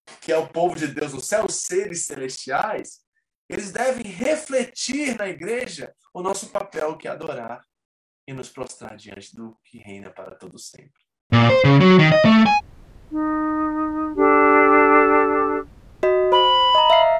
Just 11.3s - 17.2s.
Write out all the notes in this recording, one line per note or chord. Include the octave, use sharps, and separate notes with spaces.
A#2
C5
C#3
F#3
D#3
D#5
A3
G#5
D#4
D4 G4 A4
F#4 D#5
C5 B5
D#5 A#5
E5 F5 C7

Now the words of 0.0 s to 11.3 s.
que é o povo de Deus no céu, os seres celestiais, eles devem refletir na igreja o nosso papel que é adorar e nos prostrar diante do que reina para todo sempre